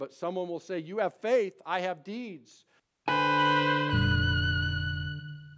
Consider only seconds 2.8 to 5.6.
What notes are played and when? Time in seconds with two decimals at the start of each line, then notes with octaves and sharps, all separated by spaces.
3.08 D3 B4 C5 G5 G#5
3.92 F1 A#2 G3 F#6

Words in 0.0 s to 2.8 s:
But someone will say, You have faith, I have deeds.